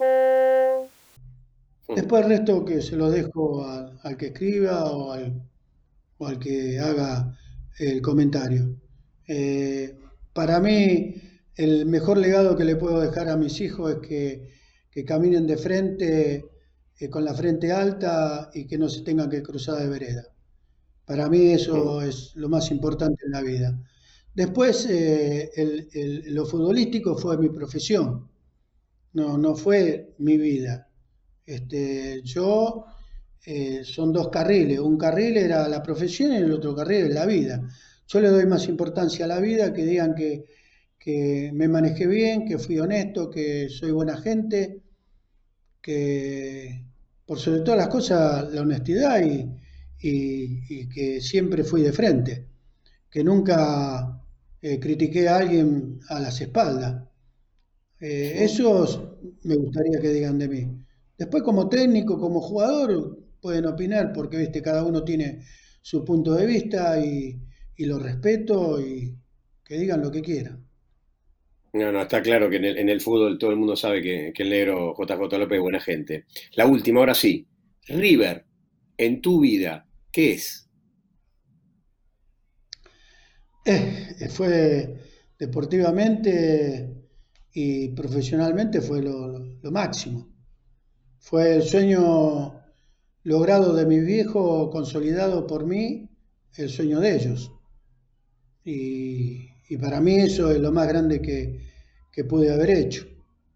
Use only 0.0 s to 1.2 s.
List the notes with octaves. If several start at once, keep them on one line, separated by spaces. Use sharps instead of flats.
C4